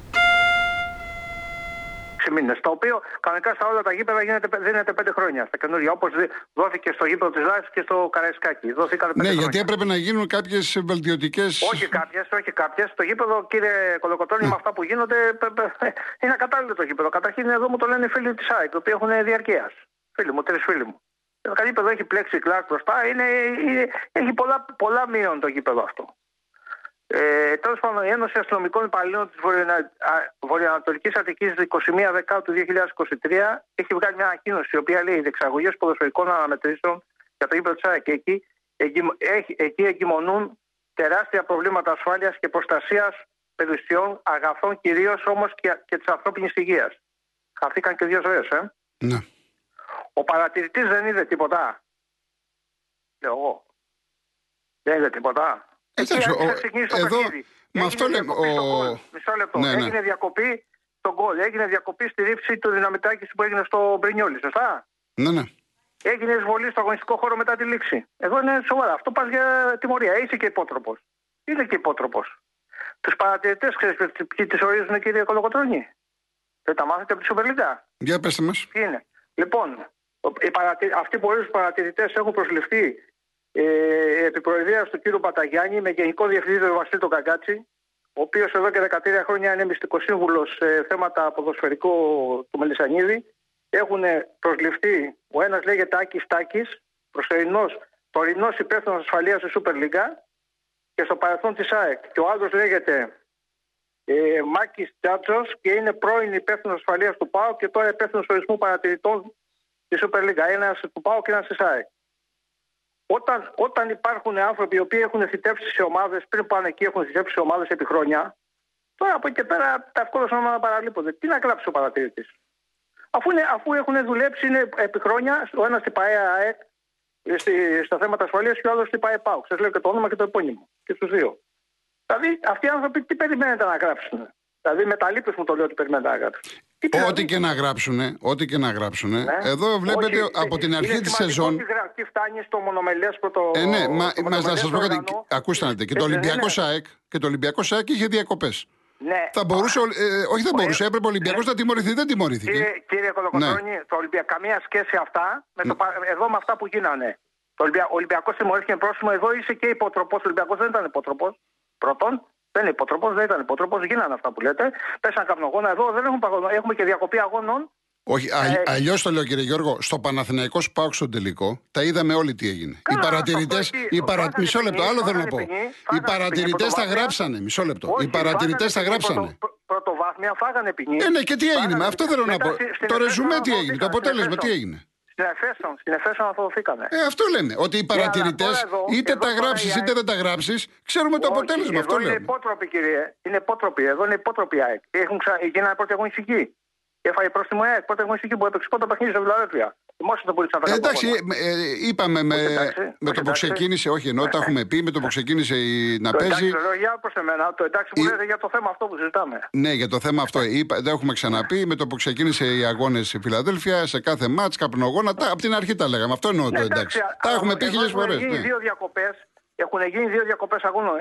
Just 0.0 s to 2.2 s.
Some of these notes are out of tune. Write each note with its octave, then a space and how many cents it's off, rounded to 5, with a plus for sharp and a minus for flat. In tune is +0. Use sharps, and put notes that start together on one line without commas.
F5 +5
F5 -35